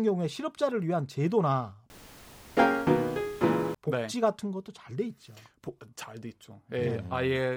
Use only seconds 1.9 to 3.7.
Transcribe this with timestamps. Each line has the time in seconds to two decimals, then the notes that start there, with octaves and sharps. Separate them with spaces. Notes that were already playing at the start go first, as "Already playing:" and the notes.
2.57 A#3 C#4 G#4 A#4 F5 G5
2.87 B2 D#3 A#3 B3
3.16 G#4
3.41 A#2 C#3 E3 G#3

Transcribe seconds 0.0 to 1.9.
경우에 실업자를 위한 제도나